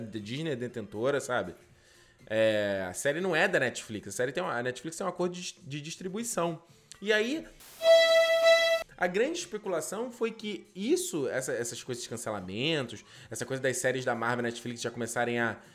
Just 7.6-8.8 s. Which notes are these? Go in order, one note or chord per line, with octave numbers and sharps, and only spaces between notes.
E5
E5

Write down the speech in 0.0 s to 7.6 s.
a Disney detentora, sabe? É, a série não é da Netflix, a série tem uma, a Netflix tem um acordo de, de distribuição. E aí,